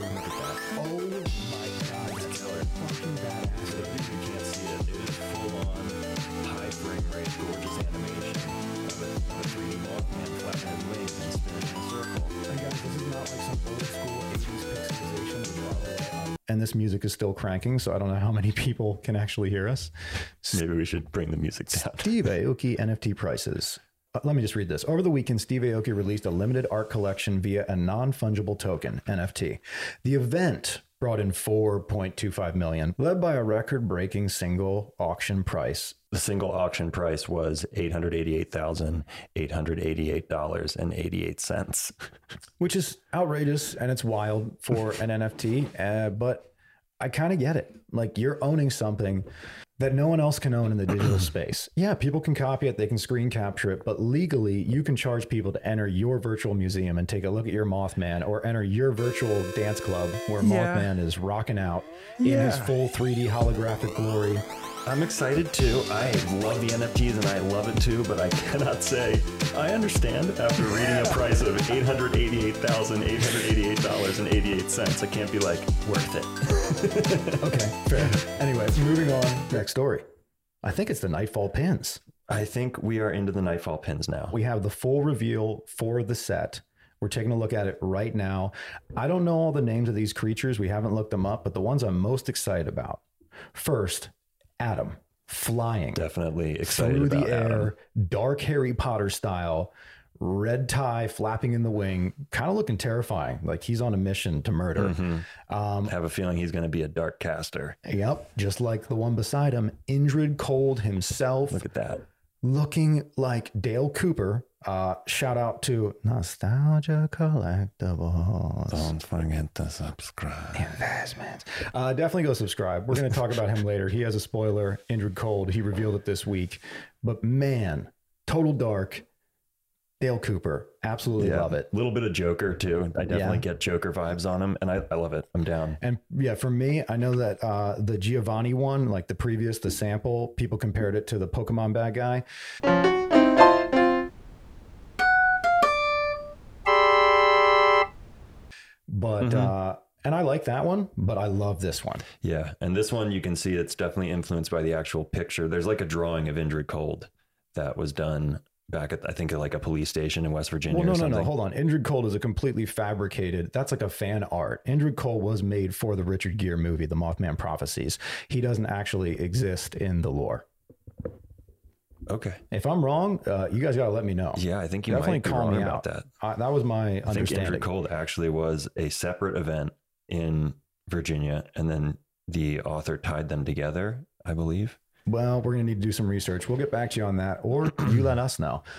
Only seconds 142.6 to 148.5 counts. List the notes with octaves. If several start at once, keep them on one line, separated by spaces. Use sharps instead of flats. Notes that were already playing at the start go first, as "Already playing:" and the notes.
F3 C#4
F#4
C4 D#4 E4
E4 F4 C5 D#5 A5 C6
C4 F4
F#5
F5
D5
G4 G#4 D5 B5 C6 E6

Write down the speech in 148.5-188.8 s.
But, Mm-hmm. uh, and I like that one, but I love this one. Yeah, and this one you can see it's definitely influenced by the actual picture. There's like a drawing of Indrid Cold that was done back at I think like a police station in West Virginia Well, no, no, no. Hold on. Indrid Cold is a completely fabricated. That's like a fan art. Indrid Cold was made for the Richard Gere movie, The Mothman Prophecies. He doesn't actually exist in the lore. Okay. If I'm wrong, uh, you guys got to let me know. Yeah, I think you Definitely might be call wrong me about out. that. Uh, that was my I think understanding. Indrid Cold actually was a separate event in Virginia, and then the author tied them together, I believe. Well, we're going to need to do some research. We'll get back to you on that, or you let us know.